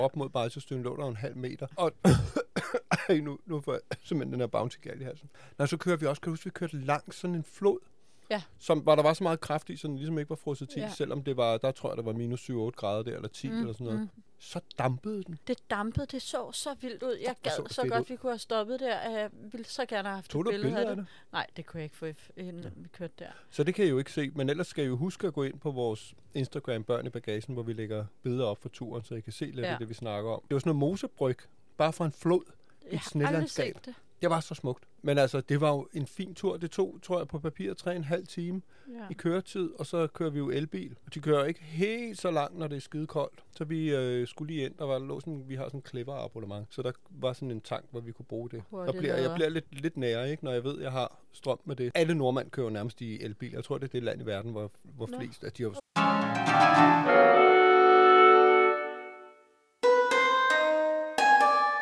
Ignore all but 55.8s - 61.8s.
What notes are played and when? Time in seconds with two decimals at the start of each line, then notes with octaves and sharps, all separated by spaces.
55.96 G#3 C#4 A4 C#5
56.21 A#2
56.35 F#3 G5
56.46 D#3 A#3 G4 A4 D5
56.60 B3 E4 A4 D5 G#5
56.74 D3 E3 A3 D4 F#4 A4
57.05 F2 F#3 A#3 B3 F5
57.33 B3 D4 F#4 A4
59.83 B4
60.11 C5
60.50 D#4
61.18 G#5
61.40 D5